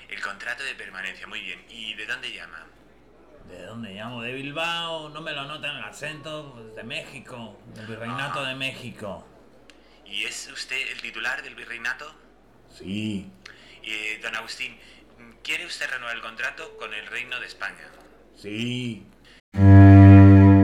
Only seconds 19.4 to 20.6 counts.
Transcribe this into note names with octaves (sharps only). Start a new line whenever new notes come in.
G2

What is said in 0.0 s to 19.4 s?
El contrato de permanencia, muy bien. ¿Y de dónde llama? ¿De dónde llamo? ¿De Bilbao? No me lo notan el acento. Pues de México. Del Virreinato Ah. de México. ¿Y es usted el titular del virreinato? Sí. Eh, don Agustín, ¿quiere usted renovar el contrato con el Reino de España? Sí.